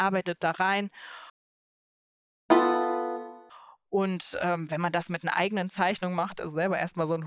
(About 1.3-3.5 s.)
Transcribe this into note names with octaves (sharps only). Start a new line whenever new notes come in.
B3 F4 A4 B5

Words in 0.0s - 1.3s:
arbeitet da rein.